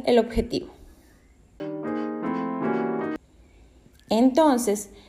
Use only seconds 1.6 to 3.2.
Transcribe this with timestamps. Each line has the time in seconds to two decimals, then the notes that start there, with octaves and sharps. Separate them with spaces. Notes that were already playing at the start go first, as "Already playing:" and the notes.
Already playing: D#3 G3 D4
1.83 A#3 D#4 G#4 C5
2.22 F3 A3 C4 E4
2.61 E3 G3 A#3 C#4 F#4
2.99 A#3 D#4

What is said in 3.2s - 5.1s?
Entonces,